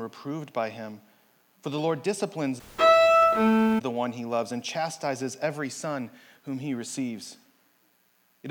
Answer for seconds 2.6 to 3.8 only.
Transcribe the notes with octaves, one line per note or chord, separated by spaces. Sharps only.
E5
A3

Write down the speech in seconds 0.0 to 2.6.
reproved by him. For the Lord disciplines